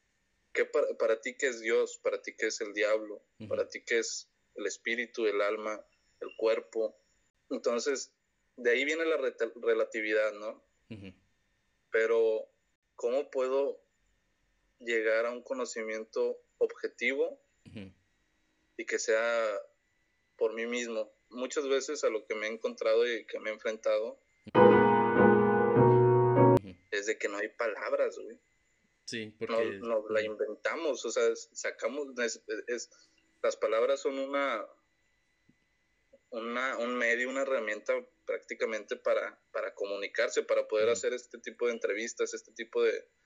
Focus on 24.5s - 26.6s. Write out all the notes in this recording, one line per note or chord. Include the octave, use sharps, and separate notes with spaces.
A#2 G#3 B3 D#4 B4
A#4
B3 B4
A#2 G#3 B3 D#4
B2 A#3 D#4
B2 A#3 C#4 D#4 C#5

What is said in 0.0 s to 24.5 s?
qué para, ti qué es Dios, para ti qué es el diablo, para ti qué es el espíritu, el alma, el cuerpo. Entonces, de ahí viene la relatividad, ¿no? Pero, ¿cómo puedo llegar a un conocimiento objetivo y que sea por mí mismo? Muchas veces a lo que me he encontrado y que me he enfrentado